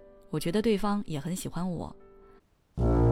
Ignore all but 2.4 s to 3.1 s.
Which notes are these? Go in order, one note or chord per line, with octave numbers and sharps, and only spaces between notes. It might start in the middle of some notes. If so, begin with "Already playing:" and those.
A#1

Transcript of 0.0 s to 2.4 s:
我觉得对方也很喜欢我，